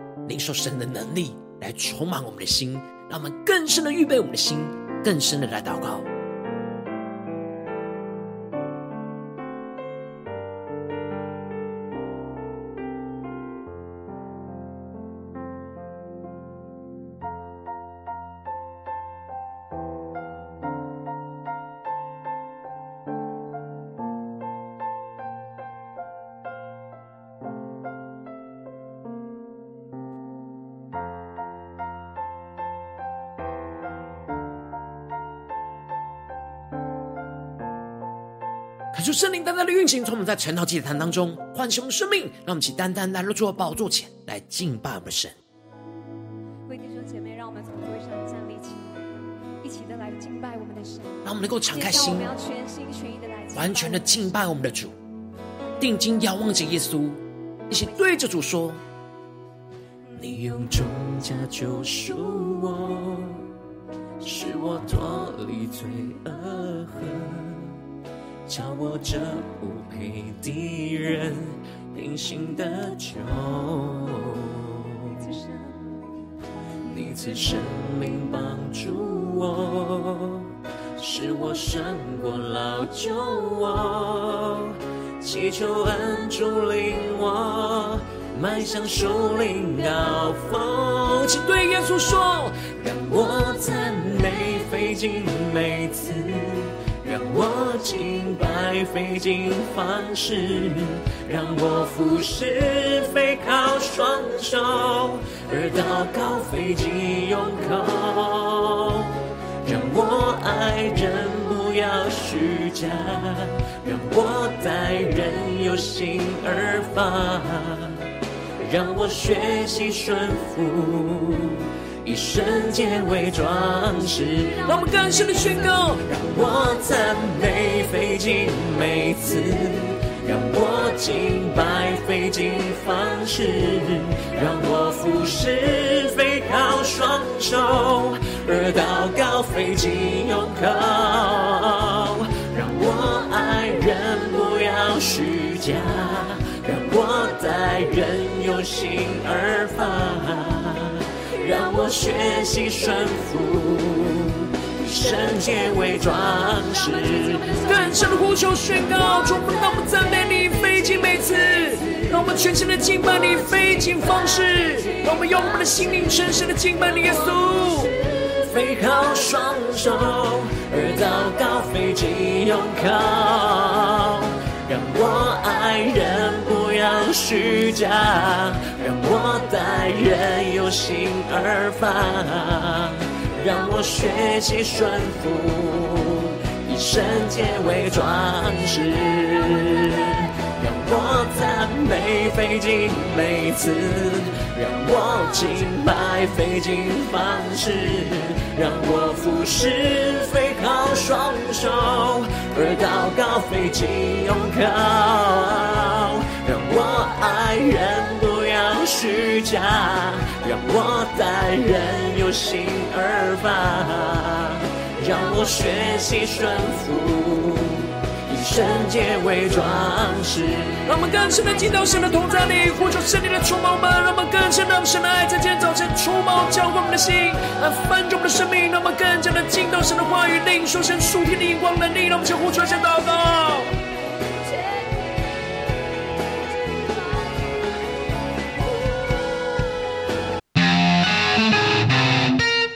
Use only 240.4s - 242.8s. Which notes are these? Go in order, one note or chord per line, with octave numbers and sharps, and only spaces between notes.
F2
G#4 F#5
A3
A2 G#4
C3 B3
A#4